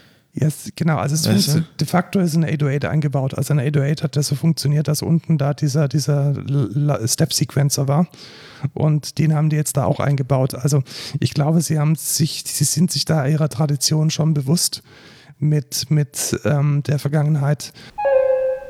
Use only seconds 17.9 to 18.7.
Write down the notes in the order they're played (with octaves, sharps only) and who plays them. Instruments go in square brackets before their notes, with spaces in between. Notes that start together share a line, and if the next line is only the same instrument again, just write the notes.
[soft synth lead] G#5
C#5
C5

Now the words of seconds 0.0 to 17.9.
Yes, genau, also es Weißt du? de facto ist ein 808 eingebaut. Also ein 808 hat das so funktioniert, dass unten da dieser, dieser Step-Sequencer war. Und den haben die jetzt da auch eingebaut. Also ich glaube, sie haben sich, sie sind sich da ihrer Tradition schon bewusst mit, mit ähm, der Vergangenheit.